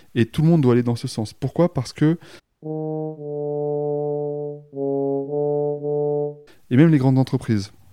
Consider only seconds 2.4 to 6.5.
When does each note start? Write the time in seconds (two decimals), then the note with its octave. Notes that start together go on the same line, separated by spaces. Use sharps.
2.64 D#3
3.17 D3
4.75 C#3
5.28 D3
5.80 D3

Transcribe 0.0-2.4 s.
Et tout le monde doit aller dans ce sens. Pourquoi? Parce que,